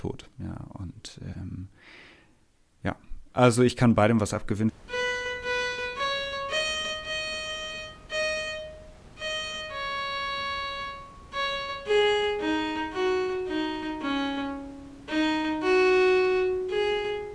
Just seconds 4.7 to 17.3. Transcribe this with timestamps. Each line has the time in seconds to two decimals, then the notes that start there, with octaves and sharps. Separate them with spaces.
4.90 B4
5.44 B4
5.97 C#5
6.50 D#5
7.05 D#5
8.11 D#5
9.19 D#5
9.72 C#5
11.33 C#5
11.87 G#4
12.40 D#4
12.93 F#4
13.47 D#4
14.01 C#4
15.08 D#4
15.62 F#4
16.69 G#4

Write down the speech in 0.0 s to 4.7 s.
Tod. Ja, und ähm, ja, also ich kann beidem was abgewinnen.